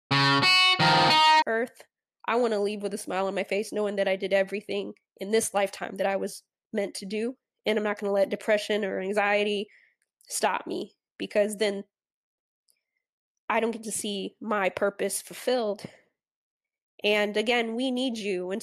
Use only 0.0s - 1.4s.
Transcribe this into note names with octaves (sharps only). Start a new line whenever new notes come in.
C#3
F#4
D#3 F3
D#4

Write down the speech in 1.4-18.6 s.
earth, I want to leave with a smile on my face, knowing that I did everything in this lifetime that I was meant to do. And I'm not going to let depression or anxiety stop me because then I don't get to see my purpose fulfilled and again, we need you. And